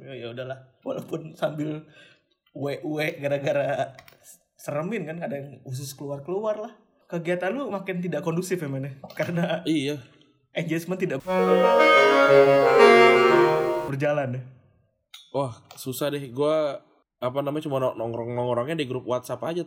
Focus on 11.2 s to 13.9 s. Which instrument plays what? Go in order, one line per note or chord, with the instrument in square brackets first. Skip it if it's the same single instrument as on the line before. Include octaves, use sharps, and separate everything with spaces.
[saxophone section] F#3 [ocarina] C#5
[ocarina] A#4
[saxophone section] D#4
[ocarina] C5
[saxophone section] A#3 [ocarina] C#5
[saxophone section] D#4
C#3
C#4
C#3
C#3
[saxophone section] C3 [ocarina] A#4
[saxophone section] A#3 [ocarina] G#4
[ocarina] F#4
[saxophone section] C3
C3
[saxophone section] D#3 [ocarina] F4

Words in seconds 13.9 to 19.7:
berjalan ya Wah, susah deh. Gua apa namanya cuma nongkrong-nongkrongnya di grup WhatsApp aja